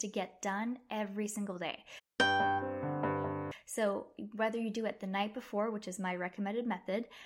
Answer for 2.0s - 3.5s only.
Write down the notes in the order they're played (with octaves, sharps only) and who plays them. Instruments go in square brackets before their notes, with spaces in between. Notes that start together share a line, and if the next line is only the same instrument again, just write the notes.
[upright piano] G2 [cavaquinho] G5
[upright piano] G2
C4
D3
G2
G2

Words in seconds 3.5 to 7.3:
So whether you do it the night before, which is my recommended method,